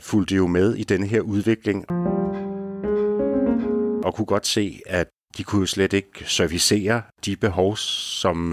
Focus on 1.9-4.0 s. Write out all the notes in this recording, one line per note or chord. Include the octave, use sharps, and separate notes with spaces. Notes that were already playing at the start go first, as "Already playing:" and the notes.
Already playing: F3
G3
G#3
C#4
C4
A#3
G#3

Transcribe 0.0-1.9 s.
fulgte jo med i denne her udvikling